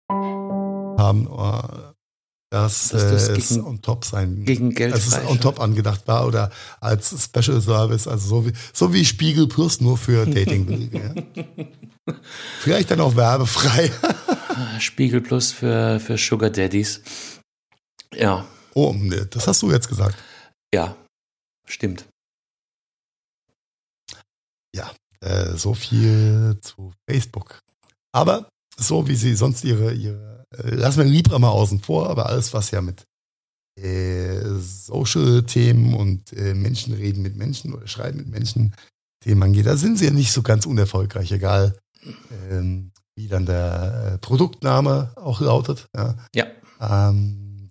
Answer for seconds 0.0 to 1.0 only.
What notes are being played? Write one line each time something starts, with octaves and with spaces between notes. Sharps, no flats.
G3 B5
G3